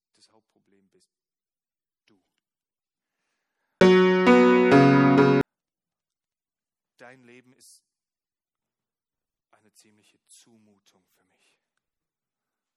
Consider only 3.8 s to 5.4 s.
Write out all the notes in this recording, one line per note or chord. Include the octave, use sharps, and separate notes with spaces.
F#3
B3
C#3
C#3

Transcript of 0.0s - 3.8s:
Das Hauptproblem bist du.